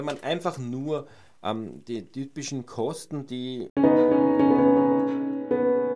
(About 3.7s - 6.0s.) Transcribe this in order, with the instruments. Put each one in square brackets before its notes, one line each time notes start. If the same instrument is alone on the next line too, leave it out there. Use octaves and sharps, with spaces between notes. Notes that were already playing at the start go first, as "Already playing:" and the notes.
[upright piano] C#4
B3 D#4
C#4
C#4
B3
C#4
C#4
B3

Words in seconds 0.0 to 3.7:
wenn man einfach nur ähm, die typischen Kosten, die